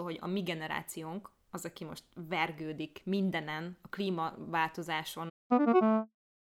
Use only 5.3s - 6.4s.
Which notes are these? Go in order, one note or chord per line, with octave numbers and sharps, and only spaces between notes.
B3
D4
A#3
F#4
A3